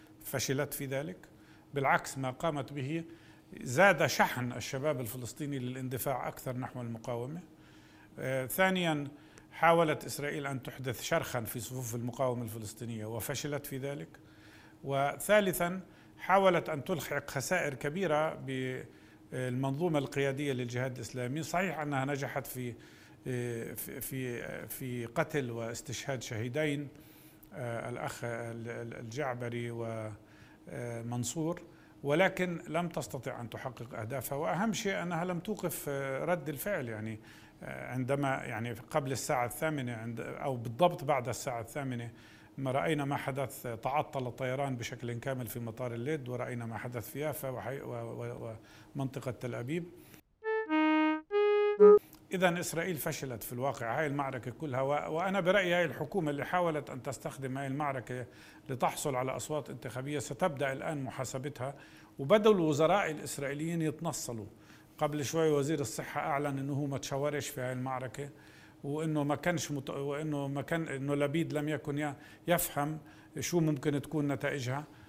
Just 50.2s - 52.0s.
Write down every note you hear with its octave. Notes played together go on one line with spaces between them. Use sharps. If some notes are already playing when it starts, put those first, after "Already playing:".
A4
D#4
G#4
G3 G#4